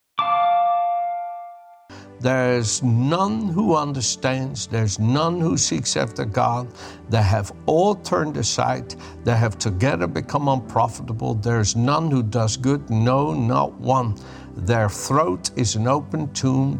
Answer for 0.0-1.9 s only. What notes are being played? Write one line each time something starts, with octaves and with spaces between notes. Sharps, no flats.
F5 A5 D6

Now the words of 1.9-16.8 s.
There's none who understands. There's none who seeks after God. They have all turned aside. They have together become unprofitable. There's none who does good. No, not one. Their throat is an open tomb.